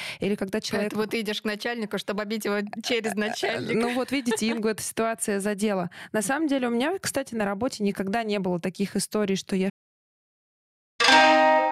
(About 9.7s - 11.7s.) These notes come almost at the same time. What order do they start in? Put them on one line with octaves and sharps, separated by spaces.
A#3 A3 C4 D#4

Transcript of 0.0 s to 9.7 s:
Или когда человек... вот ты идешь к начальнику, чтобы обидеть его через начальника. Ну вот видите, Ингу эта ситуация задела. На самом деле у меня, кстати, на работе никогда не было таких историй, что я